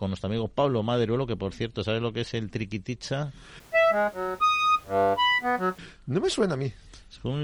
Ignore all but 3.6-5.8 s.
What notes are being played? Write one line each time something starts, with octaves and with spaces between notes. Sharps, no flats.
E5
G#3
F#3
D#6
G2
B5
B3
F#3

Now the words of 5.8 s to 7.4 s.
No me suena a mí. Es un